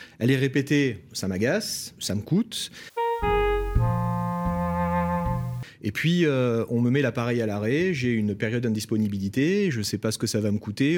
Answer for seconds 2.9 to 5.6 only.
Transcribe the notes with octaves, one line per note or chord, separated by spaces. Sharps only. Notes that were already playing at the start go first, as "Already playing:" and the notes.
A#4
F#1 E4 G#4
A#2 F3
E2
B2 D3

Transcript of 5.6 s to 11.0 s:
Et puis euh, on me met l'appareil à l'arrêt. J'ai une période d'indisponibilité. Je sais pas ce que ça va me coûter.